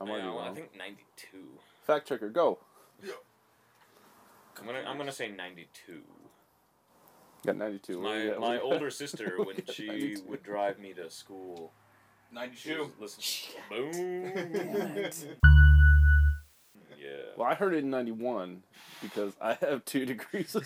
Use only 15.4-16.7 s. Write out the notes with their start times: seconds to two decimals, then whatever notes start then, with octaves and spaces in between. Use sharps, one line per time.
15.43 D2 F#6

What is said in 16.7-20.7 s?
Yeah. Well, I heard it in 91 because I have two degrees of